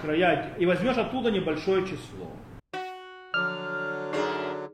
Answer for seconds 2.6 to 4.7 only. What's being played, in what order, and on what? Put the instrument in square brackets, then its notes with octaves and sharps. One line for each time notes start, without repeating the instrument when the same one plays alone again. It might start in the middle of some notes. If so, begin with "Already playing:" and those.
[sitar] F#4 [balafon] F#5
[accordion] D3 F#3 [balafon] F3 [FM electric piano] F6
[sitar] F#2 B2 D4 [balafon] D#4 G#4 D5